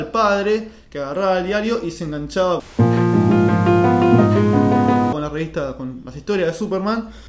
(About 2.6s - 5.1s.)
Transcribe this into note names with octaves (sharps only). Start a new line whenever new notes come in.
A#2 F3
F3
G#2 F3
G#2 F4
G#2 F3
F4
B3
F4
A#2
G#2 D#4
G#3
C#3 B3
B3
B3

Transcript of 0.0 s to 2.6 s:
el padre, que agarraba el diario y se enganchaba